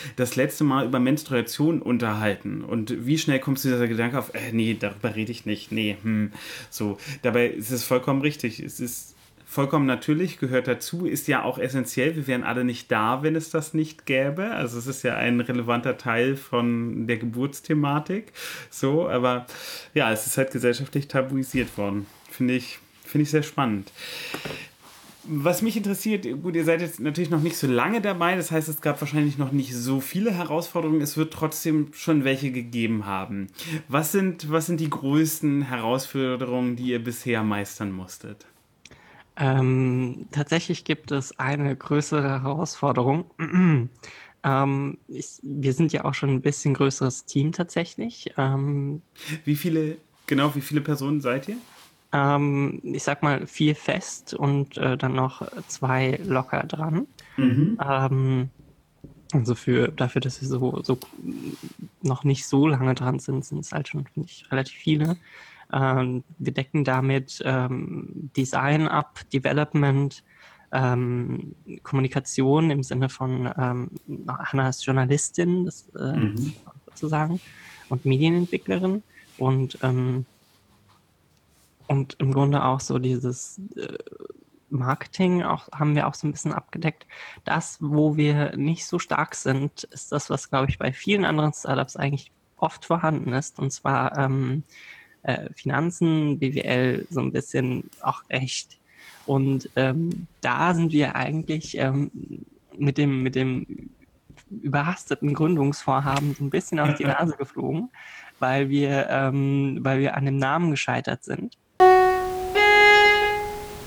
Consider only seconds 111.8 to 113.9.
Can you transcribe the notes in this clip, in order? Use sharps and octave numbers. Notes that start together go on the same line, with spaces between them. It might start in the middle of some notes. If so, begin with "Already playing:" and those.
Already playing: F#4
G#4